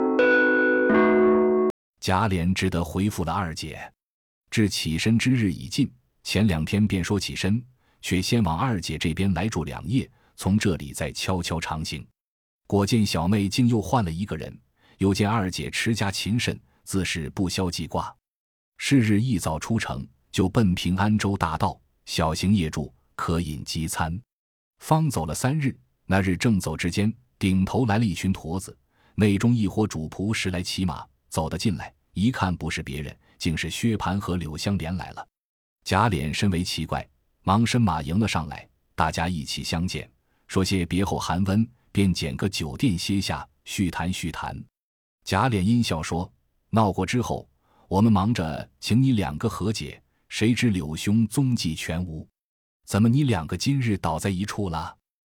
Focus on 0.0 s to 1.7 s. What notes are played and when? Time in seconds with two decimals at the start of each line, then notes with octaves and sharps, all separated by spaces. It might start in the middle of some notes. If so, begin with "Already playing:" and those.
Already playing: C4 D#4 F#4 A4
0.19 B4
0.89 A3 D#4 F#4